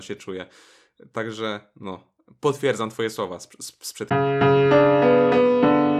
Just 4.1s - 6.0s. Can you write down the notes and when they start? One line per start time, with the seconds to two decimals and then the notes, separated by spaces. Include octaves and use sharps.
4.11 C#3
4.41 C#3
4.71 D4
5.02 B3
5.32 B3
5.62 D3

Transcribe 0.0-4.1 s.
się czuję. Także, no, potwierdzam twoje słowa sprzed